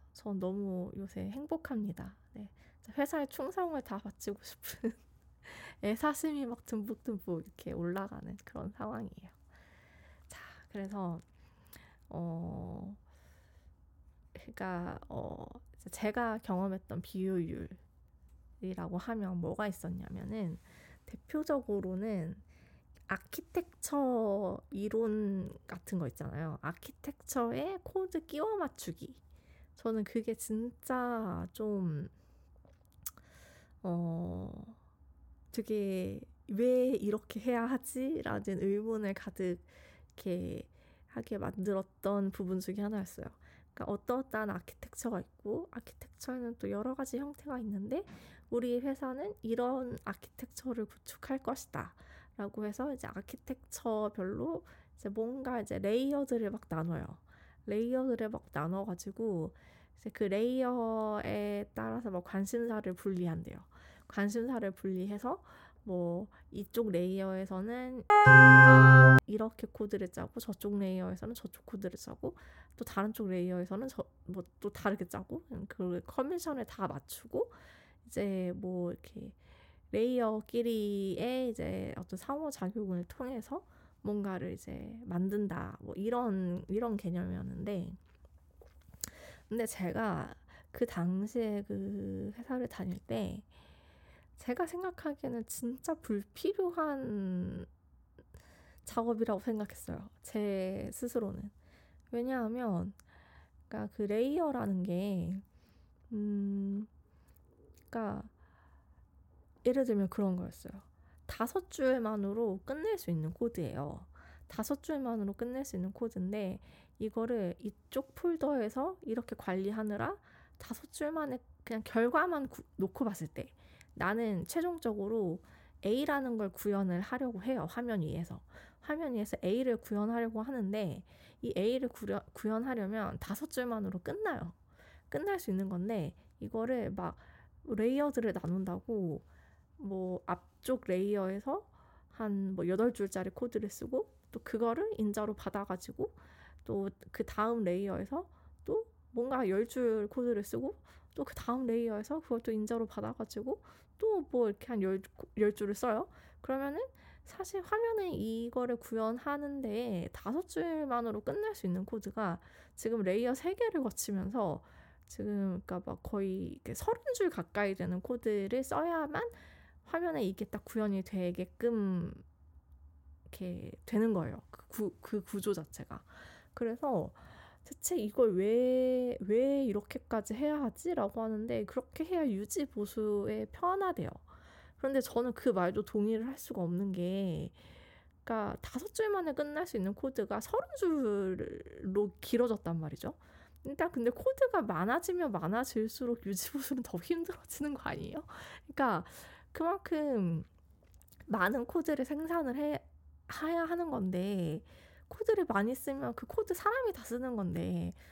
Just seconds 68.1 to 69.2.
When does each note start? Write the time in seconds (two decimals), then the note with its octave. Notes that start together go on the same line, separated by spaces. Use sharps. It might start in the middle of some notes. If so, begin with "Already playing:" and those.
Already playing: G#4
68.26 C3 C5
68.65 C4